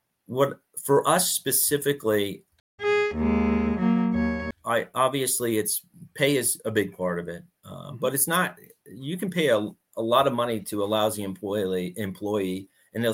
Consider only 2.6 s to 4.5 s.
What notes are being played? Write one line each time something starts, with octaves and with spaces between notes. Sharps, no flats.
G#4
D#2 G#3
F#3 A#3
D#2 C#5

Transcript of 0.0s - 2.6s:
what for us specifically